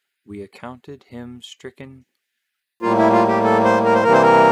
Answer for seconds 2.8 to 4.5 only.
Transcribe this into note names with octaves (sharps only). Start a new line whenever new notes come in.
A2 G3 A#3 F4
E4
F4
G4
A4
C5
A#4
C5
C3 E3 G3 A#3 A#4
C5
A#4